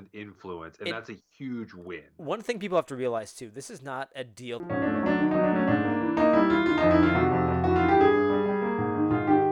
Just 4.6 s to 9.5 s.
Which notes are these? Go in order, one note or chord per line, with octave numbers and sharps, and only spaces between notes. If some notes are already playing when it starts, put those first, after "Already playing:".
Already playing: F3
G#2 C#4
A3 D4
C#4
F#3 D4
D#3
F#3 D#4
D4
A3 C#4
G#2 D4
A#3
E3
A#3 D#4
G3 E4
E3 F4
D#3 F4
F2 D#4
E4
D#3 F4
C3 F#4
F2
F2
E3 F#4
E3 F4
G4
G2 G#4
G2
G3
G3
A#3
G#2
D#3
G#2 F4
D#3 G4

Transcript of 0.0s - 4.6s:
an influence, and, and that's a huge win. One thing people have to realize too: this is not a deal